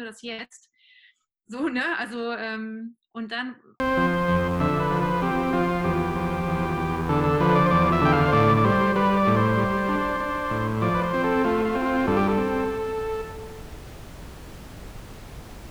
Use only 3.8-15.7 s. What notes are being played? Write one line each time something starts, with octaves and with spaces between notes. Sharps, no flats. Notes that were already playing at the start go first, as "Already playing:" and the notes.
Already playing: C4 C5
F3
F2
D3 E5
B4
F3
B4
C4 G4
F3 F4
E2 G4
F3
E2
E2
D3 A4
A4
F3 B4
D5
C5
E2 D5
E5
D3 G5
F5
C5
A2 D5
D5
G3 C5
G3 B4
D5
A2
C5
G3
D4
D4
A2
F3 D5
B4
C5
C4
A4
A3 F4
F4
C4
F4
G2 A4
G4
A4
C4